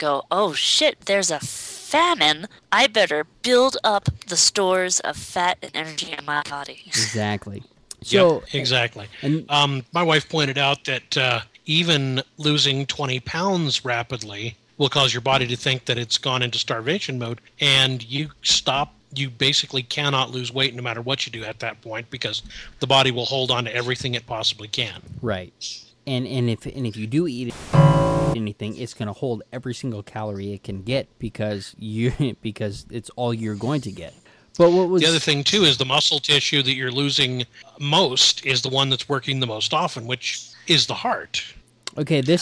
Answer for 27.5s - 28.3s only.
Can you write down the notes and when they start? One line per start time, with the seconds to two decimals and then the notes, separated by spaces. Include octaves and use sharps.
27.73 A1 D3 B5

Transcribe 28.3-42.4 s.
anything, it's going to hold every single calorie it can get because you because it's all you're going to get. But what was The other thing too is the muscle tissue that you're losing most is the one that's working the most often, which is the heart. okay? This